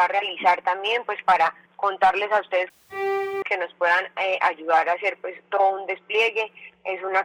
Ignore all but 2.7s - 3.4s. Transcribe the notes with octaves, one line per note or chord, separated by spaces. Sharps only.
G4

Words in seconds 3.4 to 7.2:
que nos puedan eh, ayudar a hacer pues todo un despliegue. Es una